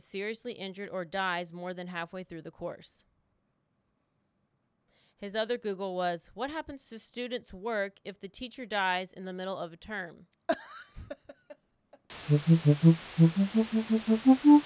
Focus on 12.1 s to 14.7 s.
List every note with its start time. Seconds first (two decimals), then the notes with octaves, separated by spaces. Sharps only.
12.28 D3
12.46 E3
12.64 D3
12.82 E3
13.18 E3
13.36 G3
13.54 A3
13.72 A3
13.90 A3
14.07 A3
14.25 C4
14.44 D4